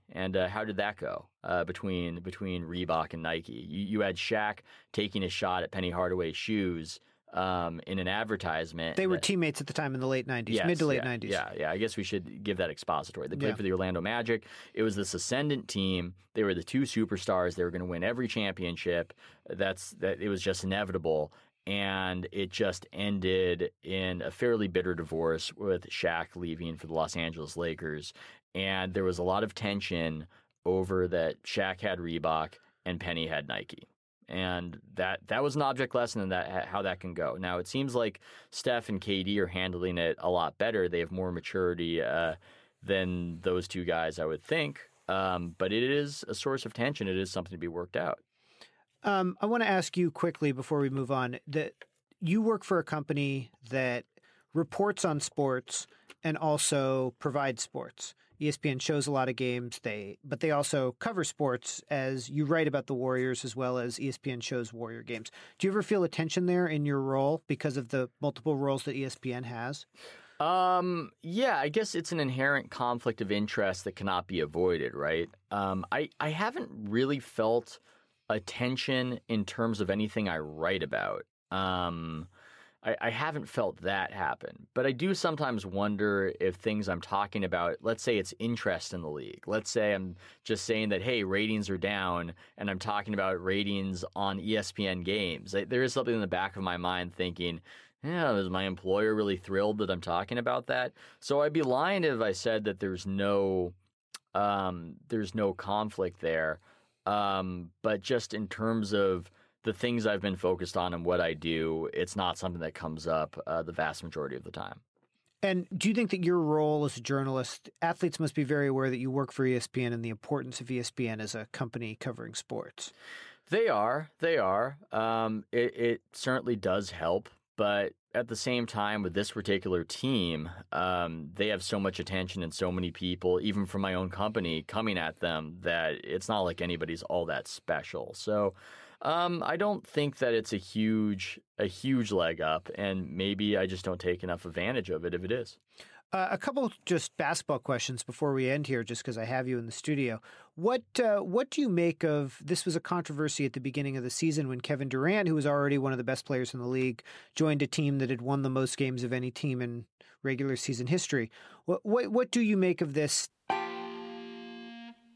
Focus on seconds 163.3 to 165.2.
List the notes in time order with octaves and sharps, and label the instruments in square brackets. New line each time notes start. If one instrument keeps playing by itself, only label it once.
[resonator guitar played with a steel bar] F3 F4 G4 [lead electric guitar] A#3 B5 [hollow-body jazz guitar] G5 [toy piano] A5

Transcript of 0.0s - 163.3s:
And uh, how did that go uh, between between Reebok and Nike? You, you had Shaq taking a shot at Penny Hardaway's shoes um, in an advertisement. They were that, teammates at the time in the late 90s, yes, mid to late yeah, 90s. Yeah, yeah. I guess we should give that expository. They played Yeah. for the Orlando Magic. It was this ascendant team. They were the two superstars. They were going to win every championship. That's that. It was just inevitable. And it just ended in a fairly bitter divorce with Shaq leaving for the Los Angeles Lakers. And there was a lot of tension over that Shaq had Reebok and Penny had Nike and that that was an object lesson in that how that can go. Now it seems like Steph and KD are handling it a lot better. They have more maturity uh, than those two guys, I would think. Um, but it is a source of tension. It is something to be worked out. Um, I want to ask you quickly before we move on that you work for a company that reports on sports and also provides sports. ESPN shows a lot of games, they but they also cover sports as you write about the Warriors as well as ESPN shows Warrior games. Do you ever feel a tension there in your role because of the multiple roles that ESPN has? Um, yeah, I guess it's an inherent conflict of interest that cannot be avoided, right? Um, I, I haven't really felt a tension in terms of anything I write about. Um, I, I haven't felt that happen. But I do sometimes wonder if things I'm talking about, let's say it's interest in the league. Let's say I'm just saying that, hey, ratings are down, and I'm talking about ratings on ESPN games. There is something in the back of my mind thinking, yeah, is my employer really thrilled that I'm talking about that? So I'd be lying if I said that there's no um, there's no conflict there. Um, but just in terms of the things I've been focused on and what I do, it's not something that comes up uh, the vast majority of the time. And do you think that your role as a journalist, athletes must be very aware that you work for ESPN and the importance of ESPN as a company covering sports? They are. They are. Um, it, it, certainly does help. But at the same time, with this particular team, um, they have so much attention and so many people, even from my own company, coming at them that it's not like anybody's all that special. So um, I don't think that it's a huge a huge leg up, and maybe I just don't take enough advantage of it if it is. Uh, a couple just basketball questions before we end here, just because I have you in the studio. What uh, what do you make of this? Was a controversy at the beginning of the season when Kevin Durant, who was already one of the best players in the league, joined a team that had won the most games of any team in regular season history. What what, what do you make of this?